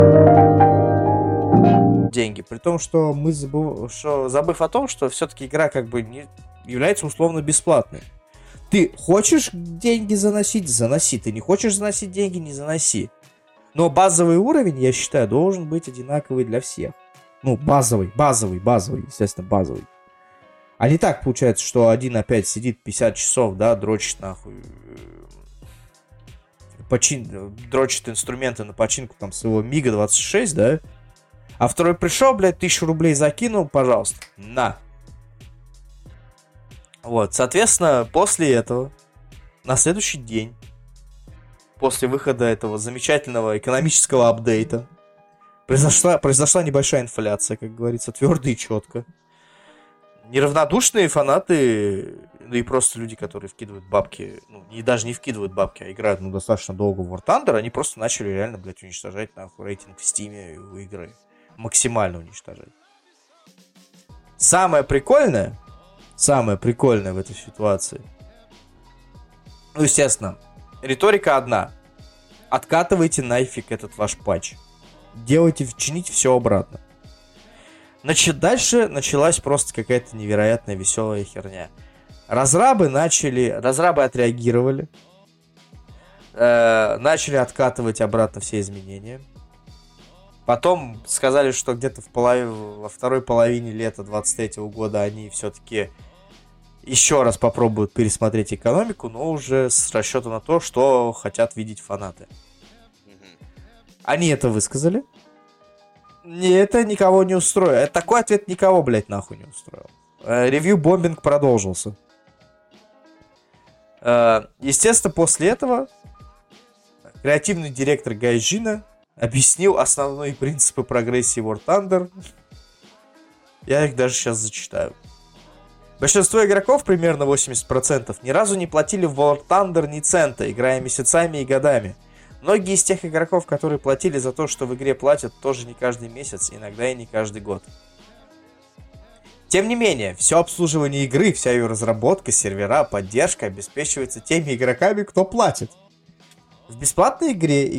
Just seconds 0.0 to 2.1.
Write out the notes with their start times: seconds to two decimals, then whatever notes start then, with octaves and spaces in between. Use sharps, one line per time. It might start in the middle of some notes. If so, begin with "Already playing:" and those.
Already playing: G#1 G2 D#3 A#4 D5
0.13 D#5
0.27 F5
0.37 G5
0.60 G5
1.06 G#5
1.52 A#1 A#2 G3 C4 G5
1.63 F5
1.73 G5